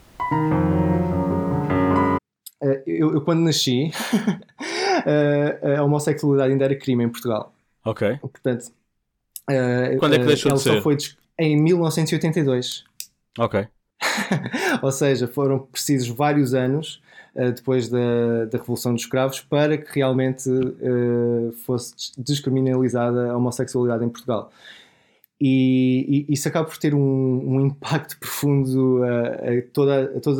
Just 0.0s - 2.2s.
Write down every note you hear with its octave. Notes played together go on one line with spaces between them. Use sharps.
B5
D#3 A#5
F2
F#3
F3
F#2
G#3
D3
F#2
G#3
B5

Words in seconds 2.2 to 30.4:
eh, eu, eu quando nasci, eh, a homossexualidade ainda era crime em Portugal. Ok. Portanto, quando é que deixou de ser? Foi em 1982. Ok. Ou seja, foram precisos vários anos depois da, da Revolução dos Escravos para que realmente uh, fosse descriminalizada a homossexualidade em Portugal. E, e, isso acaba por ter um, um impacto profundo a, a, toda, a, todas